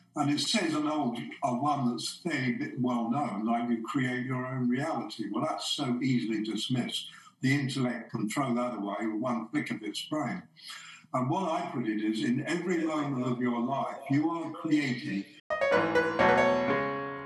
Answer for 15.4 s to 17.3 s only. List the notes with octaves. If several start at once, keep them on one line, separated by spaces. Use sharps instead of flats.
D#5
C#5
A1 G#2 E3 B4
B4
E2 B2 F#3 A3 C#5
B4
C#5
C#3 G#3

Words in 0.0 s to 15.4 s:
and it says an old a one that's fairly well known, like you create your own reality. Well, that's so easily dismissed. The intellect can throw that away with one flick of its brain. And what I put it is, in every moment of your life, you are creating